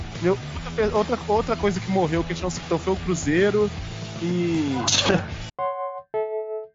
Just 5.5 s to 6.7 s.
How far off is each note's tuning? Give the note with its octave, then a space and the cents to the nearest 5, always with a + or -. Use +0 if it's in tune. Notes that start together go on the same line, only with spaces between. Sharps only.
C#5 +0 F#5 +0 C6 +0
A4 -20 E5 -25